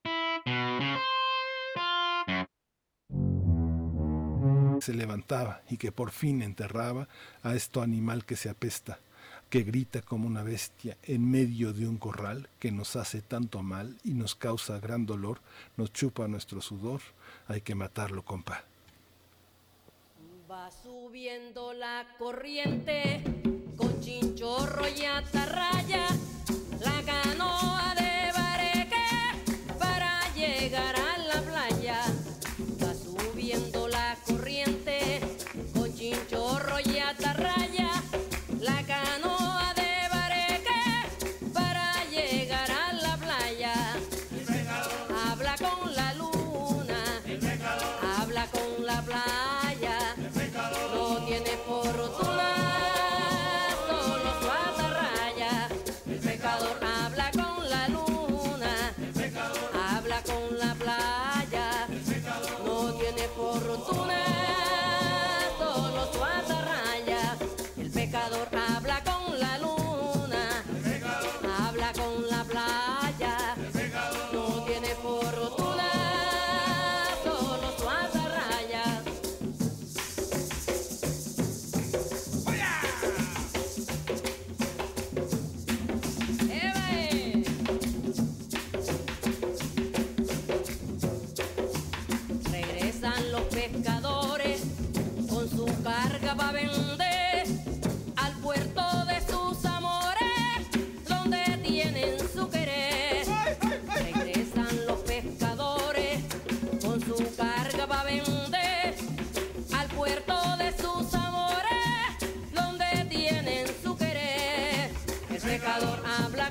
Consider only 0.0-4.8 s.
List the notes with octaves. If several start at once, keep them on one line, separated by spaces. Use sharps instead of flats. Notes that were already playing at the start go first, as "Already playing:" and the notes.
E4
B2
C#3
C5
F4
F#2
F#1
E2
D#2
C#3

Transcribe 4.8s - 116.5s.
se levantaba y que por fin enterraba a esto animal que se apesta que grita como una bestia en medio de un corral que nos hace tanto mal y nos causa gran dolor, nos chupa nuestro sudor, hay que matarlo, compa. Va subiendo la corriente con chinchorro y atarraya, la canoa de habla